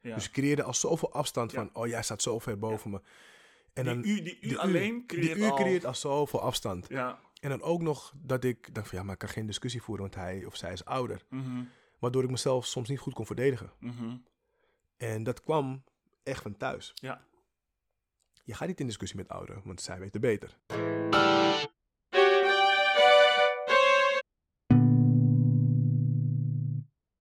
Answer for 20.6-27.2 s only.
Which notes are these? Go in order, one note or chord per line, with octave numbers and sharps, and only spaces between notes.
A2 E3 G#3
G3 A4 F#5 E6 F6
F#4 G4 C#5
D5 G5
B4 D5 F#5
C5 C#5
A#2 D3 B3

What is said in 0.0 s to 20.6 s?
Ja. Dus ik creëerde al zoveel afstand Ja. van, oh jij staat zo ver boven me. En dan, die u, die u alleen creëert die u al... creëert al zoveel afstand. Ja, En dan ook nog dat ik dacht van, ja, maar ik kan geen discussie voeren, want hij of zij is ouder. mhm, Waardoor ik mezelf soms niet goed kon verdedigen. mhm, En dat kwam echt van thuis. ja, Je gaat niet in discussie met ouderen, want zij weten beter.